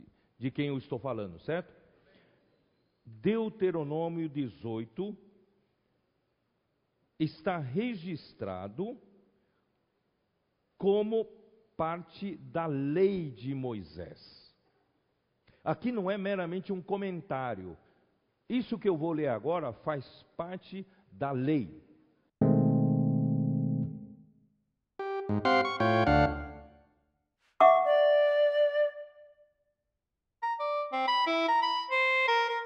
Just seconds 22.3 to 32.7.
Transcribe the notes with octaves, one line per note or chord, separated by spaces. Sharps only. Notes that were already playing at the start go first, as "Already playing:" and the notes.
B2 D#3 G#3 A3 C4
G4
G#2
C4 G4 F5 F#5 C6
C#6
A2 F4 C#5 G5
D2 D4 F5 F#5
E5 F#5 C#6 D6
D5
A#5
D5
C4
B5
E4
A#5
B5
C5
A#4
A#4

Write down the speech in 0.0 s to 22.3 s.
de quem eu estou falando, certo? Deuteronômio 18 está registrado como parte da lei de Moisés. Aqui não é meramente um comentário. Isso que eu vou ler agora faz parte da lei.